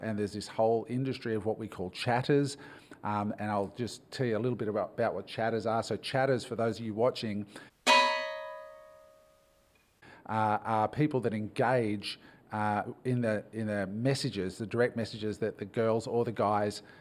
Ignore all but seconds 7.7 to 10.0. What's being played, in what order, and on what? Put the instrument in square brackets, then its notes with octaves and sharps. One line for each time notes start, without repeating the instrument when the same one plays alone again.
[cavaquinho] C#5 D#5 A#5 B5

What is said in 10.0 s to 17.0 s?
uh, are people that engage uh, in the in the messages, the direct messages that the girls or the guys